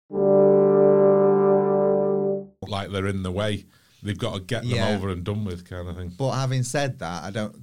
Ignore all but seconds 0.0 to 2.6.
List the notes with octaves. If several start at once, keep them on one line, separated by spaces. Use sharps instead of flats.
D2 D3 G3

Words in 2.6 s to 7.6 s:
like like they're in the way. They've got to get them yeah. over and done with, kind of thing. But having said that, I don't.